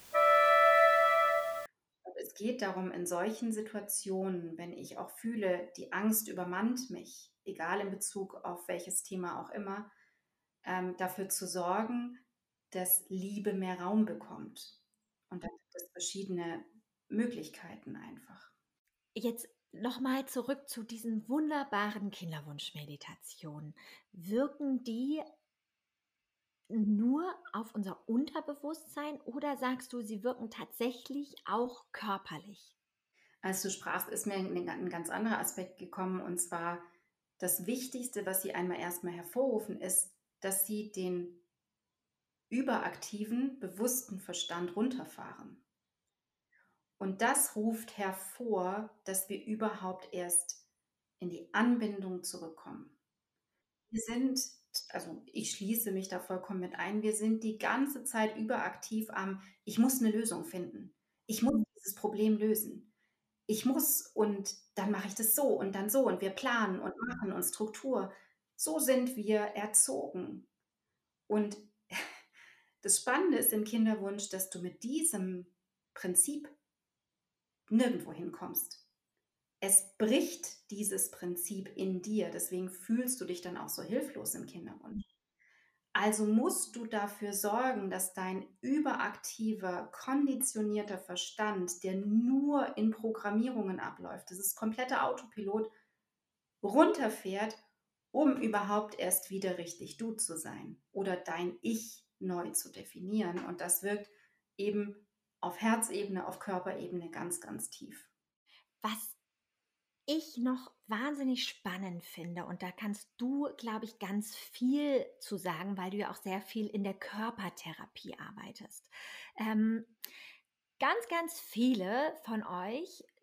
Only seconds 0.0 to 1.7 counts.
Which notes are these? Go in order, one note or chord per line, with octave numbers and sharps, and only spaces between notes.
D5 E5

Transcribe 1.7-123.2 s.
Es geht darum, in solchen Situationen, wenn ich auch fühle, die Angst übermannt mich, egal in Bezug auf welches Thema auch immer, ähm, dafür zu sorgen, dass Liebe mehr Raum bekommt. Und da gibt es verschiedene Möglichkeiten einfach. Jetzt nochmal zurück zu diesen wunderbaren Kinderwunschmeditationen. Wirken die nur auf unser Unterbewusstsein oder sagst du, sie wirken tatsächlich auch körperlich? Als du sprachst, ist mir ein, ganz anderer Aspekt gekommen und zwar das Wichtigste, was sie einmal erstmal hervorrufen, ist, dass sie den überaktiven, bewussten Verstand runterfahren. Und das ruft hervor, dass wir überhaupt erst in die Anbindung zurückkommen. Wir sind also ich schließe mich da vollkommen mit ein, wir sind die ganze Zeit überaktiv am, ich muss eine Lösung finden. Ich muss dieses Problem lösen. Ich muss und dann mache ich das so und dann so und wir planen und machen und Struktur. So sind wir erzogen. Und das Spannende ist im Kinderwunsch, dass du mit diesem Prinzip nirgendwo hinkommst es bricht dieses Prinzip in dir. Deswegen fühlst du dich dann auch so hilflos im Kinderwunsch. Also musst du dafür sorgen, dass dein überaktiver, konditionierter Verstand, der nur in Programmierungen abläuft, das ist kompletter Autopilot, runterfährt, um überhaupt erst wieder richtig du zu sein oder dein Ich neu zu definieren. Und das wirkt eben auf Herzebene, auf Körperebene ganz, ganz tief. Was ich noch wahnsinnig spannend finde, und da kannst du, glaube ich, ganz viel zu sagen, weil du ja auch sehr viel in der Körpertherapie arbeitest. Ähm, ganz, ganz viele von euch